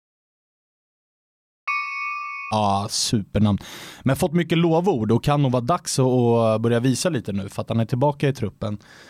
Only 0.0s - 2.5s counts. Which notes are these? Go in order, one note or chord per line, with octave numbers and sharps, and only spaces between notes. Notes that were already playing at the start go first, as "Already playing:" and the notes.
C#6 D6 C#7 D#7